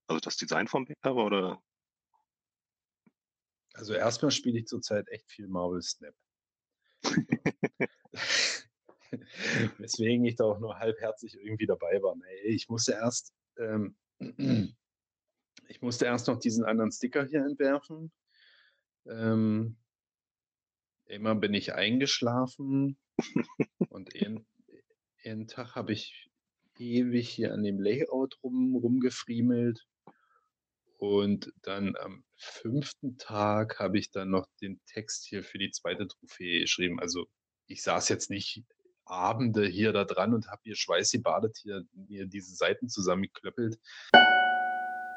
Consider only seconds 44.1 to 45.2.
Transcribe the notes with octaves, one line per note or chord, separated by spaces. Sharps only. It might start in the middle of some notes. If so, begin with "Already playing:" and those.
F#5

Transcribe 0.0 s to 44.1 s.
Also das Design vom Cover oder also erstmal spiele ich zurzeit echt viel Marvel Snap. Weswegen ich da auch nur halbherzig irgendwie dabei war. Ich musste erst, ähm, ich musste erst noch diesen anderen Sticker hier entwerfen. Ähm, immer bin ich eingeschlafen und einen Tag habe ich ewig hier an dem Layout rum, rumgefriemelt. Und dann am fünften Tag habe ich dann noch den Text hier für die zweite Trophäe geschrieben. Also ich saß jetzt nicht Abende hier da dran und habe hier schweißgebadet hier mir diese Seiten zusammengeklöppelt.